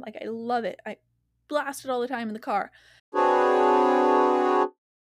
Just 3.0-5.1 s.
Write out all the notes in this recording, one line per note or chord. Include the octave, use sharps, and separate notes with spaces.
C4 D4 F#4 G#4 B4 C#5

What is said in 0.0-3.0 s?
Like I love it. I blast it all the time in the car.